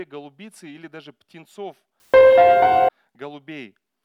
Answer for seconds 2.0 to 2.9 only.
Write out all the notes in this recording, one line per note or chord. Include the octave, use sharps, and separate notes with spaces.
C5
F5
F#5